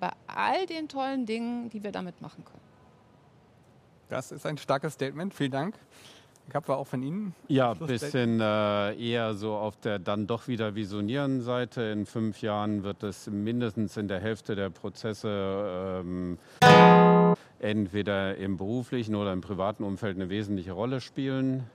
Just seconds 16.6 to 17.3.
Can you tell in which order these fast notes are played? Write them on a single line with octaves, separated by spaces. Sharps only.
B3 G#3 F3